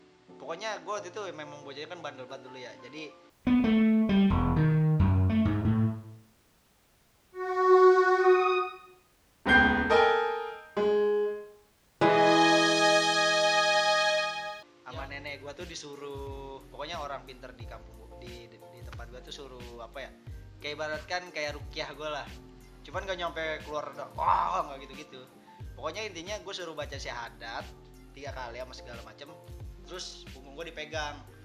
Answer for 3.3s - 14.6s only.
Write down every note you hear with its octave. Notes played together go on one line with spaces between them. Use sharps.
B3
A3
G3
E1
D#3
F#2
A3
G#2
A2
F#4
D#6
D#1 C#2 B3 G5 G6 C7
A4 A#4 D#5 G5 G#5
G#3
E3 G#3 D#5 G#5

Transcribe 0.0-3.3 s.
pokoknya gue waktu itu memang bocahnya kan bandel banget dulu ya jadi